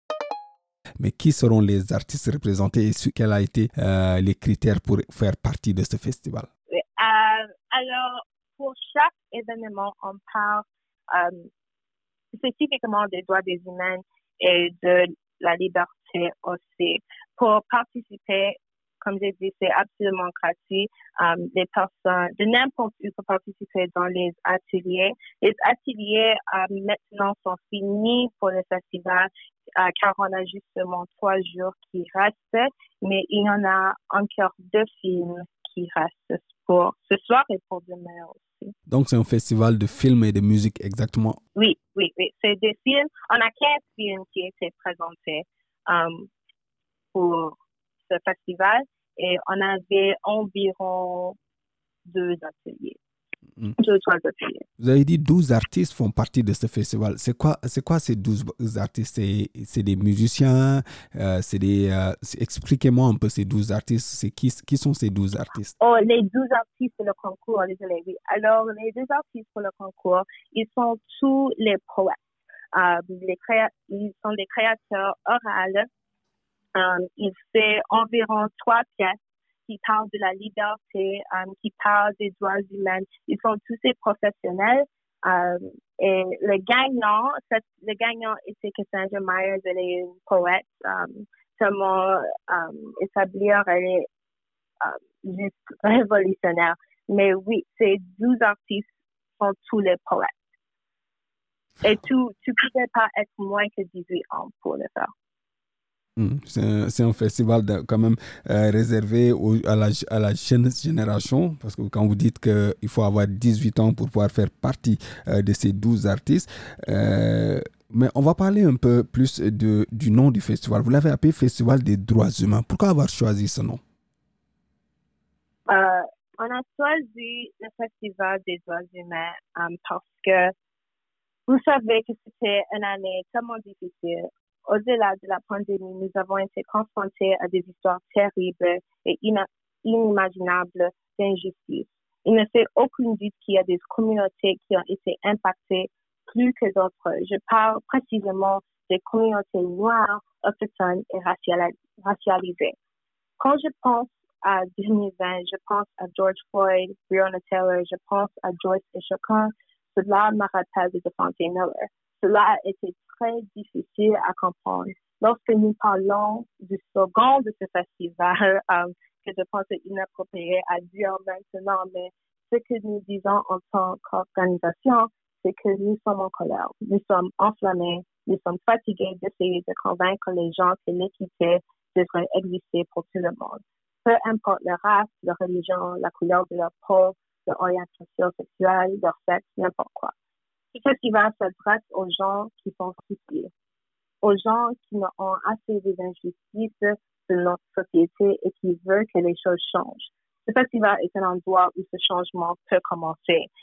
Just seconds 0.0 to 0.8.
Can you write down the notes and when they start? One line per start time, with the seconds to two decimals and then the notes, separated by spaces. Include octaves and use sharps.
0.10 D#5
0.21 D5
0.31 G#5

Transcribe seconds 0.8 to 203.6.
mais qui seront les artistes représentés et quels ont été euh, les critères pour faire partie de ce festival? Euh, alors, pour chaque événement, on parle spécifiquement des droits des humains et de la liberté aussi. Pour participer, comme j'ai dit, c'est absolument gratuit. Um, les personnes de n'importe où peuvent participer dans les ateliers. Les ateliers um, maintenant sont finis pour le festival uh, car on a justement trois jours qui restent, mais il y en a encore deux films qui restent pour ce soir et pour demain aussi. Donc, c'est un festival de films et de musique, exactement. Oui, oui. C'est des films. On a 15 films qui étaient présentés um, pour ce festival et on avait environ deux ateliers. Mm. Vous avez dit 12 artistes font partie de ce festival. C'est quoi, c'est quoi ces 12 artistes? C'est des musiciens euh, c'est des, euh, Expliquez-moi un peu ces 12 artistes. C'est qui, qui sont ces 12 artistes? Oh, les 12 artistes pour le concours, désolé, oui. Alors, les 12 artistes pour le concours, ils sont tous les poètes. Euh, les ils sont des créateurs orales. ils font environ trois pièces qui parlent de la liberté, um, qui parlent des droits humains. Ils sont tous ces professionnels. Um, et le gagnant, le gagnant était Cassandra Myers, elle est une poète. Um, seulement um, établir, elle est juste révolutionnaire. Mais oui, ces 12 artistes sont tous les poètes. Et tu ne pouvais pas être moins que 18 ans pour le faire. Hmm. C'est un, festival quand même euh, réservé à, la, à, la, jeune génération, parce que quand vous dites qu'il faut avoir 18 ans pour pouvoir faire partie euh, de ces 12 artistes, euh, mais on va parler un peu plus de, du nom du festival. Vous l'avez appelé Festival des droits humains. Pourquoi avoir choisi ce nom? On a choisi le Festival des droits humains parce que vous savez que c'était une année tellement difficile au-delà de la pandémie, nous avons été confrontés à des histoires terribles et inimaginables d'injustice. Il ne fait aucune doute qu'il y a des communautés qui ont été impactées plus que d'autres. Je parle précisément des communautés noires, autochtones et racialisées. Quand je pense à 2020, je pense à George Floyd, Breonna Taylor, je pense à Joyce et chacun. Cela me rappelle de Devontae Miller. Cela a été très difficile à comprendre. Lorsque nous parlons du slogan de ce festival, euh, que je pense inapproprié à dire maintenant, mais ce que nous disons en tant qu'organisation, c'est que nous sommes en colère, nous sommes enflammés, nous sommes fatigués d'essayer de convaincre les gens que l'équité devrait exister pour tout le monde. Peu importe leur race, leur religion, la couleur de leur peau, leur orientation sexuelle, leur sexe, n'importe quoi. Ce festival s'adresse aux gens qui sont souciés, aux gens qui ont assez des injustices de notre société et qui veulent que les choses changent. Ce festival est un endroit où ce changement peut commencer.